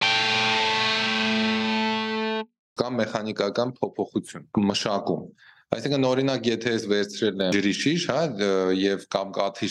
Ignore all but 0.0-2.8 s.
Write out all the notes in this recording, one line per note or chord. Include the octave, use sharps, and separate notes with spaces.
A3 G5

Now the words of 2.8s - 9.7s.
կամ մեխանիկական փոփոխություն, մշակում։ Այսինքն օրինակ եթե ես վերցրել եմ ջրի շիշ, հա, եւ կամ կաթի